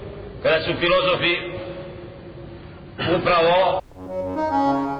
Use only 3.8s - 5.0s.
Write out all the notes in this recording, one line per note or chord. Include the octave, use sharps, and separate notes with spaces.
F#2
F#3
F#2
D#4
C#4
C#3